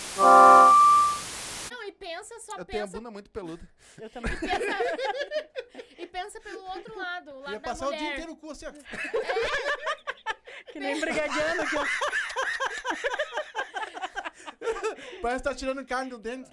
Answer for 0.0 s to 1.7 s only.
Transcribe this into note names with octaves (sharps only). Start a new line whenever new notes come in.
G3 C4 F4 D6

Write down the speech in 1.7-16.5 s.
Não, e pensa, só Eu tenho a pensa, bunda muito peluda. Eu também. e pensa pelo outro lado, o lado Ia da passar o dia mulher. inteiro no cu assim, ó. Que nem brigadiano que eu... Parece que tá tirando carne do dente.